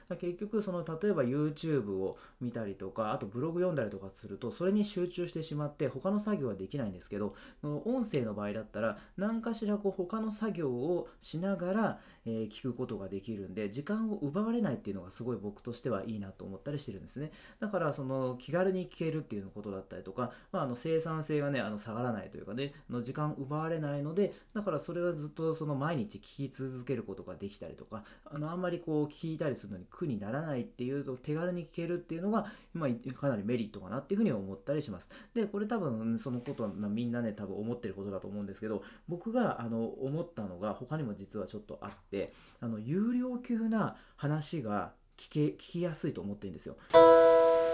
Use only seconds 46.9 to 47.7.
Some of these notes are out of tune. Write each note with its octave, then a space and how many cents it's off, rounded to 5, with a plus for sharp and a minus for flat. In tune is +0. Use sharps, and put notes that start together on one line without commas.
E4 +0 B4 +0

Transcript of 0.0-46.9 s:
結局、その、例えば YouTube を見たりとか、あとブログ読んだりとかすると、それに集中してしまって、他の作業はできないんですけど、音声の場合だったら、何かしらこう他の作業をしながら、えー、聞くことができるんで、時間を奪われないっていうのがすごい僕としてはいいなと思ったりしてるんですね。だから、その気軽に聞けるっていうことだったりとか、まあ、あの生産性がね、あの下がらないというかね、の時間奪われないので、だからそれはずっとその毎日聞き続けることができたりとか、あのあんまりこう聞いたりするのに苦にならないっていうと手軽に聞けるっていうのが、まあ、かなりメリットかなっていうふうに思ったりします。で、これ多分そのことは、みんなね、多分思ってることだと思うんですけど、僕があの思ったのが他にも実はちょっとあって、あの有料級な話が聞け、聞きやすいと思ってるんですよ。